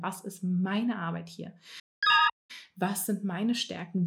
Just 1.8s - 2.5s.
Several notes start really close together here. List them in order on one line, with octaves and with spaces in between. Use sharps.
G#6 D#6 A#5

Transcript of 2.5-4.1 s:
Was sind meine Stärken?